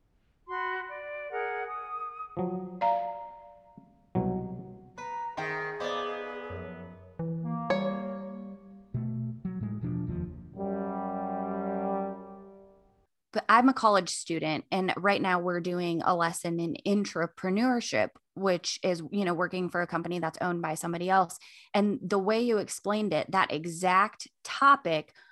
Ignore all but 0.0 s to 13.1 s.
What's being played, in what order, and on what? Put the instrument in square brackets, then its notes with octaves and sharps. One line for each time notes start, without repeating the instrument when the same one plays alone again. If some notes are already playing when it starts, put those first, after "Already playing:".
[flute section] F#4 B5 C6
D5
G#4 A#4 F#5
D#6
[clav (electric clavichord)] F3 F#3
[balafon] D5 F5 A#5
[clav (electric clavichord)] C2 B2 F#3
[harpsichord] B4 [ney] A#5
[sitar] D#3 [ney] G#4 [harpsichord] C5 G5 [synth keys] E5
[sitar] B3 [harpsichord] C5 D5 [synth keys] D#5 F5 D6
[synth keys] F#2 F3
[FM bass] E3
[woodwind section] A#3
[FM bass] G3 [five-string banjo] C#5
[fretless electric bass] B2 A3
F#3
A2 G#3
E1 B2 F3 D4
F1 D#2 F3
[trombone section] F#2 G3